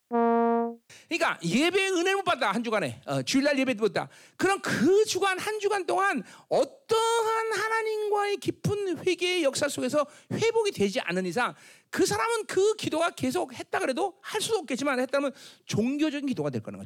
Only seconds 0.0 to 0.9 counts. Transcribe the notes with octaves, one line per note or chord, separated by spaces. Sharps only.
A#3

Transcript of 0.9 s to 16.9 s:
그러니까 예배의 은혜를 못 받다 한 주간에 어, 주일날 예배도 못 받다. 그럼 그 주간 한 주간 동안 어떠한 하나님과의 깊은 회개의 역사 속에서 회복이 되지 않은 이상 그 사람은 그 기도가 계속 했다 그래도 할 수도 없겠지만 했다면 종교적인 기도가 될 거는 거야.